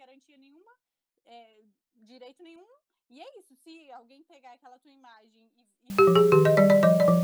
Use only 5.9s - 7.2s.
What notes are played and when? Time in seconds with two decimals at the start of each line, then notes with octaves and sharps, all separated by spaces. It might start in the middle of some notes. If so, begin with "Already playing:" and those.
Already playing: G3
5.99 G4
6.07 F3
6.15 G#4
6.32 D#3 G4
6.45 D#5
6.57 G3 D5
6.70 D5
6.83 F3 D#5
7.00 D5
7.08 F3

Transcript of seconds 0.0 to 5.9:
garantia nenhuma, é, direito nenhum. E é isso, se alguém pegar aquela tua imagem e,